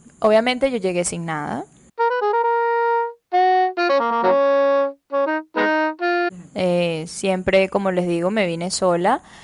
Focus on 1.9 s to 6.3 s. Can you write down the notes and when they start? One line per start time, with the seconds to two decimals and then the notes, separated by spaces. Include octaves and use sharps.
1.99 A#4
2.10 B4
2.22 G#4
2.33 A#4
2.43 A#4
3.33 F#4
3.78 F4
3.89 C#4
4.00 A#3
4.11 A#3
4.23 F#3 A#3 C#4
5.12 C#4
5.27 D#4
5.56 G#3 B3 D#4
6.01 F4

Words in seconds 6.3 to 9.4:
Eh, siempre, como les digo, me vine sola.